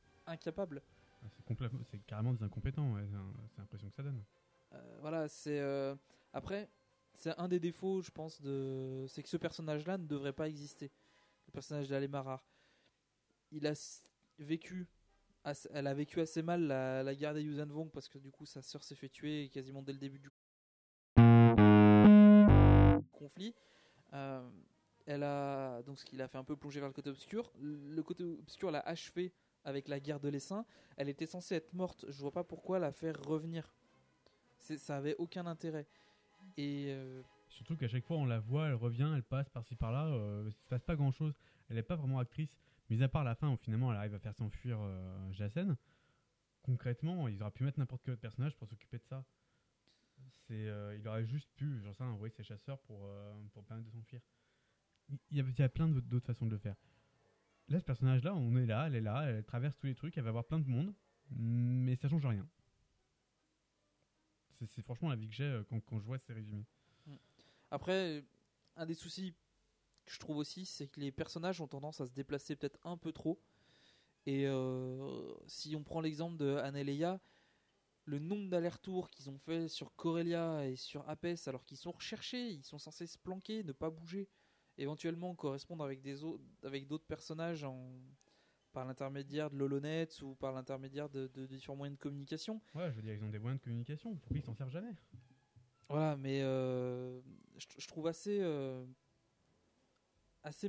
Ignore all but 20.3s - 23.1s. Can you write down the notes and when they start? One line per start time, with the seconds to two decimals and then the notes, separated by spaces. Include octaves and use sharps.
21.18 A#2
21.58 G#2
22.04 G#3
22.49 G1